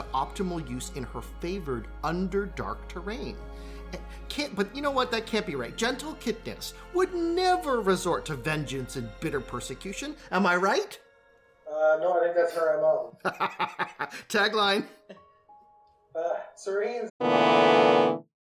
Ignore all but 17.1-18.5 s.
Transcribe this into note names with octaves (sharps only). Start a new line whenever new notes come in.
A#2 D3 E3 A3 B3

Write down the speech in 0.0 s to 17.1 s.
optimal use in her favored Underdark terrain. Eh, can't, but you know what? That can't be right. Gentle Kitness would never resort to vengeance and bitter persecution. Am I right? Uh, no, I think that's her MO. Tagline. Uh, Serene's